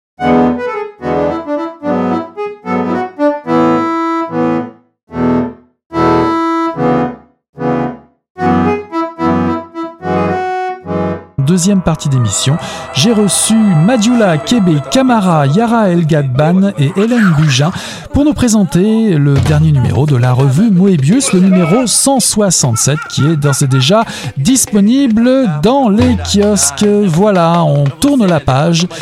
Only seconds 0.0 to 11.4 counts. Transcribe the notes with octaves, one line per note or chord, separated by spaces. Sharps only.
E2 D3 G#3 B3 F#5
B4
A4
G#4
E2 D3 G#3 B3 F#4
D4
E4
D4
E4
G#2 F#3 B3 D4
E4
G#4
G#2 F#3 B3 A4
E4
F#4
D4
A2 E3 B3 E4
A2 E3 B3
E2 B2 A3
E2 B2 A3 E4
D2 C#3 E3 B3
D2 C#3 E3 B3
F#2 E3 B3 F#4
G#4
E4
F#2 E3 B3 E4
E4
E4
F#2 E3 G#3 F#4
G#4
F#4
F#2 E3 G#3